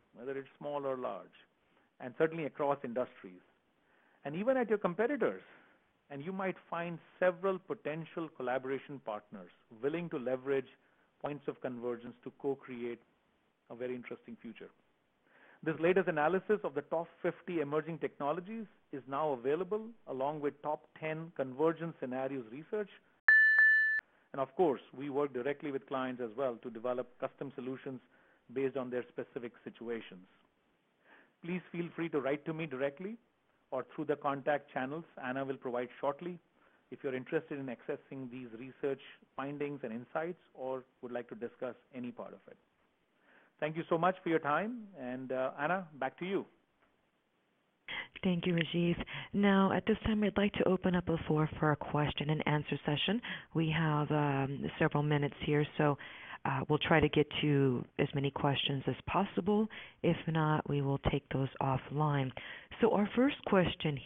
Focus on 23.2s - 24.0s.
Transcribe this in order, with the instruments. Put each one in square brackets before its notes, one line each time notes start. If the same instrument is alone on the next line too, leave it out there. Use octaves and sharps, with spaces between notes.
[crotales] A6
A6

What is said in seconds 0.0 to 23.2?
whether it's small or large and certainly across industries, and even at your competitors. And you might find several potential collaboration partners willing to leverage points of convergence to co-create a very interesting future. This latest analysis of the top 50 emerging technologies is now available along with top 10 convergence scenarios research.